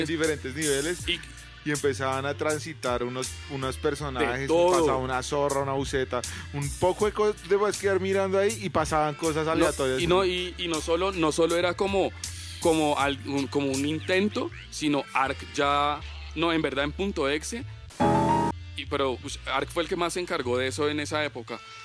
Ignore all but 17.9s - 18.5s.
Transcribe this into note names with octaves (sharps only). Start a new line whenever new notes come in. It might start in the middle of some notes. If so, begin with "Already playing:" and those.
E2 C3 E3 G#3 G#5
A5
A#5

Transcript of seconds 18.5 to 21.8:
y, pero pues, Arc fue el que más se encargó de eso en esa época.